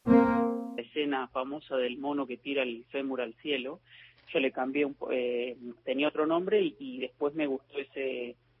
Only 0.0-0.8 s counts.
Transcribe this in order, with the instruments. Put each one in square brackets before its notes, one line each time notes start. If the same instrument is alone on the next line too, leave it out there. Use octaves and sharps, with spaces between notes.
[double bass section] A#3 C4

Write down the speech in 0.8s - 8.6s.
escena famosa del mono que tira el fémur al cielo, yo le cambié, un, eh, tenía otro nombre y, después me gustó ese